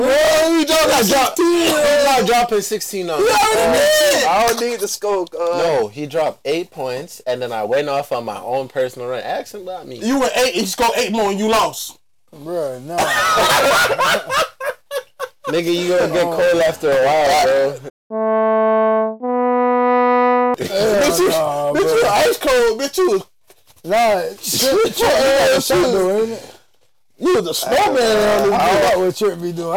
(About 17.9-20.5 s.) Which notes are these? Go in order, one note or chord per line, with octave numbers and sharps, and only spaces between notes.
A3
B3